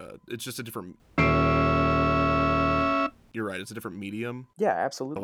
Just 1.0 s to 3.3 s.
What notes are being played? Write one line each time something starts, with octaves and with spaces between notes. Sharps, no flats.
D#1 C#4 E5 C7 D7